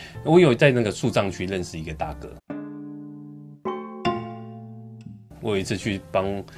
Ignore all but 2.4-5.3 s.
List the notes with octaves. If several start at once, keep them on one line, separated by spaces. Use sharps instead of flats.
D3 G#3 D4
A3 F#4 C5 G5 C#6
A#2 A3 F4 F5 G5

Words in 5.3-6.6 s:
我有一次去帮